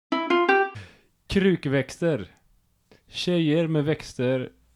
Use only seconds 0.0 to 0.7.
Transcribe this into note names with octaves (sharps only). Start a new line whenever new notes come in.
E4
F4
G4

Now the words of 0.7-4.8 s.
Krukväxter. Tjejer med växter